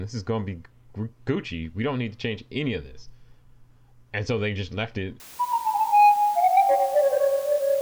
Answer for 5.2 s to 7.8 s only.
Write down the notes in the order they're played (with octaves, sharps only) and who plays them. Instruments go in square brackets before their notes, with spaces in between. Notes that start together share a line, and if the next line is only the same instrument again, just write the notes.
[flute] B5
A#5
A5
G#5
A5
G#5
F5
F#5
G5
C#5
D5
C#5
C5
C#5
D5
C#5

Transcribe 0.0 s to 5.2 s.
This is going to be Gucci. We don't need to change any of this. And so they just left it.